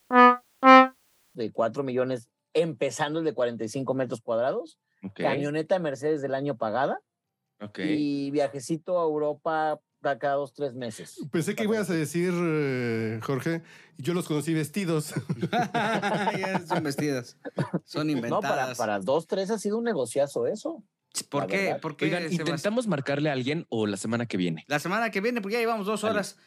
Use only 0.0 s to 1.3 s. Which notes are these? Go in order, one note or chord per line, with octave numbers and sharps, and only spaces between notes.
B3
C4